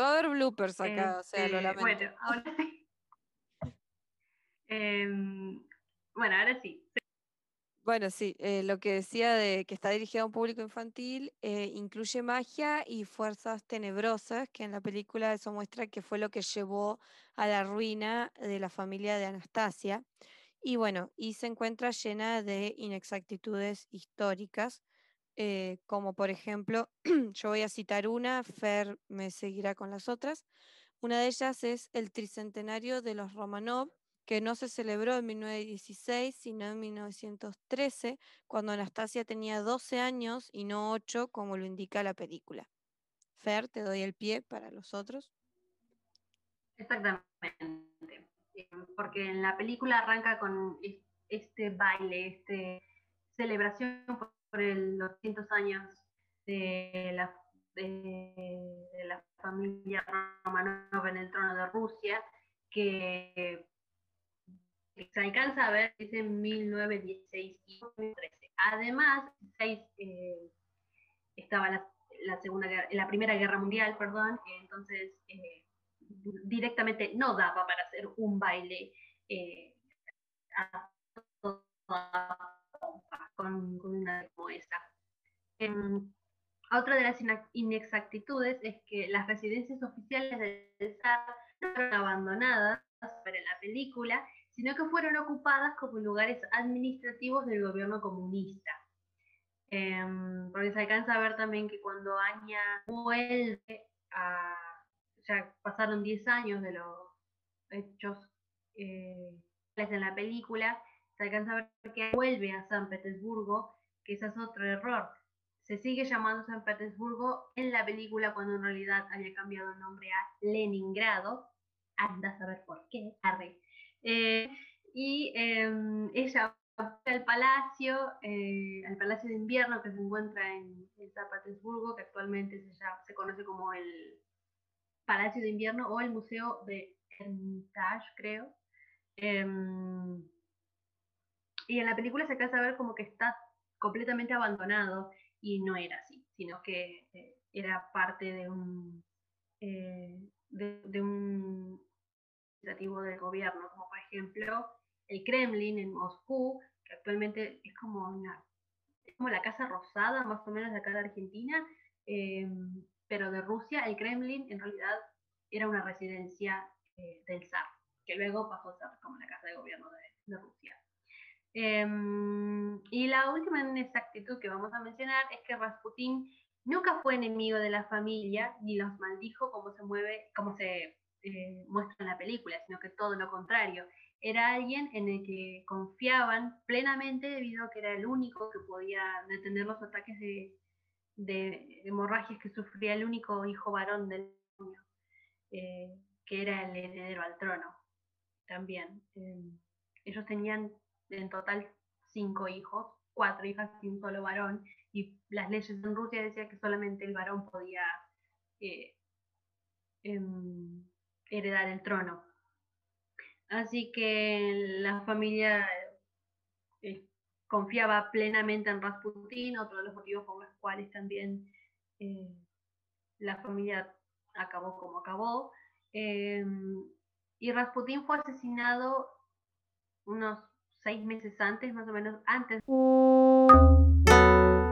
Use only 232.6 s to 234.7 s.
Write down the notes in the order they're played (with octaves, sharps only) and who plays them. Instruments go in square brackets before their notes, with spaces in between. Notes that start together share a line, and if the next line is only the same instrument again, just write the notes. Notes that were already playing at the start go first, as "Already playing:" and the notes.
[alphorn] C4
[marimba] D#2 D#6
[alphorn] F#3 [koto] B3 A4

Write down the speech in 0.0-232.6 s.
va a haber bloopers acá, o sea, lo este, lamento. Bueno, ahora sí. Em, bueno, ahora sí. Bueno, sí, eh, lo que decía de que está dirigido a un público infantil eh, incluye magia y fuerzas tenebrosas, que en la película eso muestra que fue lo que llevó a la ruina de la familia de Anastasia. Y bueno, y se encuentra llena de inexactitudes históricas, eh, como por ejemplo, yo voy a citar una, Fer me seguirá con las otras. Una de ellas es el tricentenario de los Romanov, que no se celebró en 1916, sino en 1913, cuando Anastasia tenía 12 años y no 8, como lo indica la película. Fer, te doy el pie para los otros. Exactamente, eh, porque en la película arranca con este baile, este celebración por, los 200 años de la, de la familia Romanov en el trono de Rusia, que se alcanza a ver en 1916 y 1913. Además, eh, estaba la, segunda la primera guerra mundial, perdón, entonces eh, directamente no daba para hacer un baile eh, con, una como esa. Em, otra de las inexactitudes es que las residencias oficiales del SAR fueron abandonadas para la película sino que fueron ocupadas como lugares administrativos del gobierno comunista. Em, porque se alcanza a ver también que cuando Aña vuelve a... ya pasaron 10 años de los hechos eh, en la película, se alcanza a ver que vuelve a San Petersburgo, que ese es otro error. se sigue llamando San Petersburgo en la película cuando en realidad había cambiado el nombre a Leningrado. Anda a saber por qué. Arre. Eh, y em, ella va al palacio, eh, al palacio de invierno que se encuentra en, San Petersburgo, que actualmente se, se conoce como el Palacio de Invierno o el Museo de Hermitage, creo. Em, y en la película se a ver como que está completamente abandonado y no era así, sino que eh, era parte de un, de, un del gobierno, como por ejemplo el Kremlin en Moscú, que actualmente es como una como la Casa Rosada, más o menos de acá de Argentina, em, pero de Rusia, el Kremlin en realidad era una residencia eh, del zar, que luego pasó a ser como la Casa de Gobierno de, de Rusia. Em, y la última inexactitud que vamos a mencionar es que Rasputín nunca fue enemigo de la familia ni los maldijo como se mueve, como se eh, muestra en la película, sino que todo lo contrario. Era alguien en el que confiaban plenamente debido a que era el único que podía detener los ataques de, hemorragias que sufría el único hijo varón del niño, eh, que era el heredero al trono también. Em, ellos tenían en total cinco hijos, cuatro hijas y un solo varón, y las leyes en Rusia decían que solamente el varón podía eh, em, heredar el trono. Así que la familia eh, confiaba plenamente en Rasputin, otro de los motivos por los cuales también eh, la familia acabó como acabó. Em, y Rasputin fue asesinado unos seis meses antes, más o menos antes